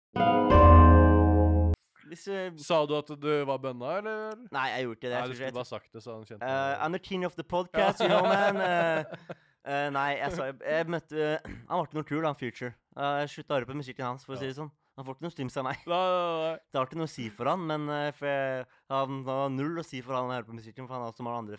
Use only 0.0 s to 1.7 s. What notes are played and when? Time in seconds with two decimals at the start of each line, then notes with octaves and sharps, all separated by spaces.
0.16 G#2 B3 F5
0.50 E2 G3 C5 D5